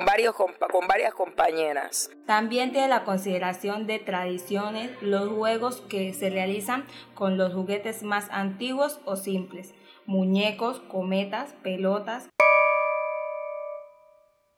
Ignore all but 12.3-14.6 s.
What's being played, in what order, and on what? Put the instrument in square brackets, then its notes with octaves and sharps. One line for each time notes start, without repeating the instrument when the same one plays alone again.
[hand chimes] D5 D#5 B5 D6 C#7 D7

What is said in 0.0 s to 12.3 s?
varios, con varias compañeras. También tiene la consideración de tradiciones los juegos que se realizan con los juguetes más antiguos o simples, muñecos, cometas, pelotas,